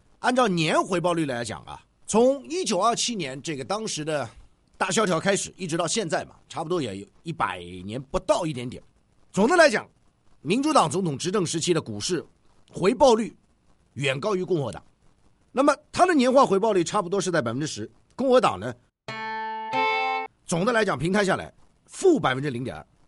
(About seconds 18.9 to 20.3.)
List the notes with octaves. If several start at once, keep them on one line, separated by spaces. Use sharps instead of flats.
A3
C4 A4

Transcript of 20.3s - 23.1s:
总的来讲平摊下来负百分之零点二，